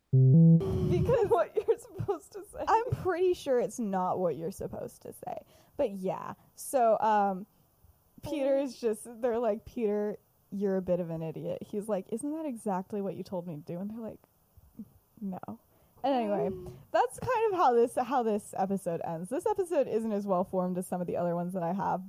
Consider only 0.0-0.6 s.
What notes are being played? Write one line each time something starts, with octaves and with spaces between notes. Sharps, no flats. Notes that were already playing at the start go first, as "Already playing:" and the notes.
C3
E3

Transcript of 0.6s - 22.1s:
because what you're supposed to say. I'm pretty sure it's not what you're supposed to say. But yeah. So um Peter's just they're like, Peter, you're a bit of an idiot. He's like, Isn't that exactly what you told me to do? And they're like, No. And anyway, that's kind of how this how this episode ends. This episode isn't as well formed as some of the other ones that I have,